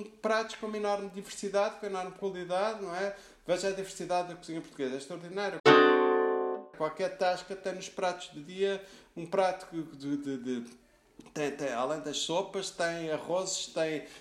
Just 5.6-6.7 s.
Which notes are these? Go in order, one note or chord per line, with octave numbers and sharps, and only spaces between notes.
G#3 C4 D4 F#4 A4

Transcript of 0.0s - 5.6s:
pratos com uma enorme diversidade, com enorme qualidade, não é? Veja a diversidade da cozinha portuguesa, é extraordinária.